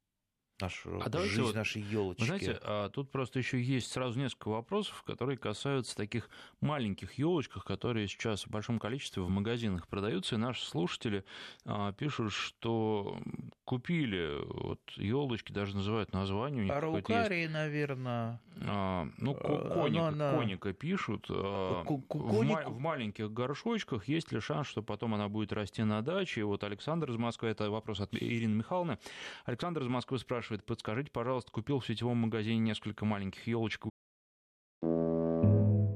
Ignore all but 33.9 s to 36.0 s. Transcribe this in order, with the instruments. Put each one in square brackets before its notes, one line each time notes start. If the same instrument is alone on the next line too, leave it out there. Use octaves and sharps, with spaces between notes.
[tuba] E2
[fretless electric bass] G#2